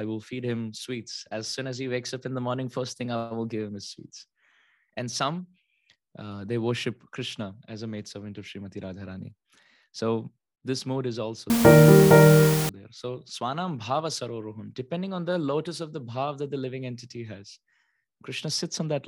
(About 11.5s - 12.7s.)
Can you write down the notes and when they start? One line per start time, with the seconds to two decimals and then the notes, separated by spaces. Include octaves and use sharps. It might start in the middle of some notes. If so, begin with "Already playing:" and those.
Already playing: A#3
11.65 D#3 A#4 D5
11.88 G3
12.10 D#3 A#4 D5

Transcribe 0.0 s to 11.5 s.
will feed him sweets as soon as he wakes up in the morning. First thing I will give him is sweets. And some uh, they worship Krishna as a maid servant of Srimati Radharani. So this mode is also